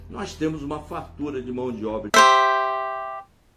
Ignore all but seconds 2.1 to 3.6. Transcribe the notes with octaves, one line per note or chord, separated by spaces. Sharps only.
G4 C5 E5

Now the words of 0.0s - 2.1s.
Nós temos uma fartura de mão de obra